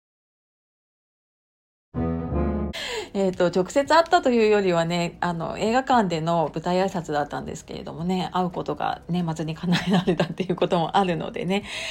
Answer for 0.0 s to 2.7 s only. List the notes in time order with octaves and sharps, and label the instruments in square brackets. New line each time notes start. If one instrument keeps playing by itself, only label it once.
[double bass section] E2 B3
D2 F3 G#3